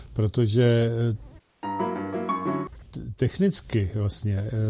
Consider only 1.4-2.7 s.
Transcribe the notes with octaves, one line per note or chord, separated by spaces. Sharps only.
G2 A#5
F#3 A#3 E4 B5
G2
F#3 A#3 E4
F#2 C#6
D3 F#3 C#4 E4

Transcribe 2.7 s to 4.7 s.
technicky vlastně eh,